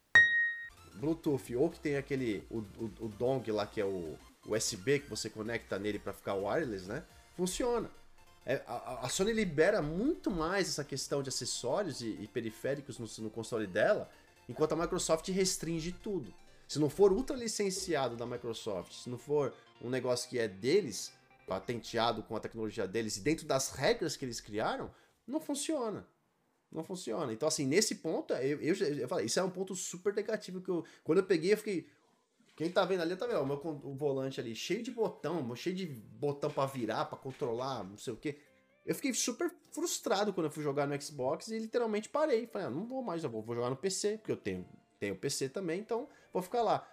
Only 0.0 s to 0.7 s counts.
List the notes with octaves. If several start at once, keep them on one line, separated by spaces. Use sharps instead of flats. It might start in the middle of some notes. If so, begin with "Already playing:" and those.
A#6